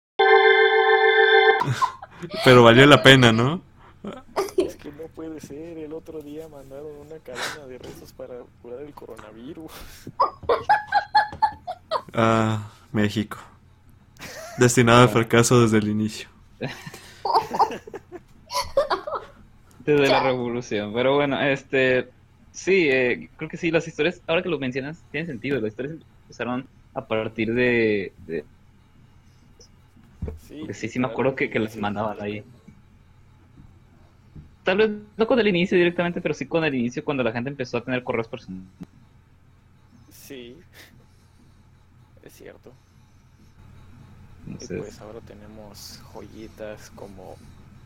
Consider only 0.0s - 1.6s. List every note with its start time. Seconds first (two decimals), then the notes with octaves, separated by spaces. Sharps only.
0.19 G4 A4 G5 C6 A6